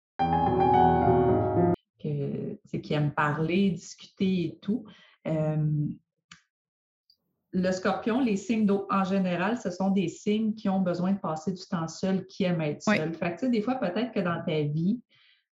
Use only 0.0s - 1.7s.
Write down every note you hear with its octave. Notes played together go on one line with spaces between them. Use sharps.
E2 G5
G#5
B2 F#3 G#5
G5
E2 F#5
B2 F#3 F5
G#2
F3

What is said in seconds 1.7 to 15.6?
que, qui aime parler, discuter et tout le scorpion, les signes d'eau en général, ce sont des signes qui ont besoin de passer du temps seul, qui aiment être seul. Fait que, des fois, peut-être que dans ta vie,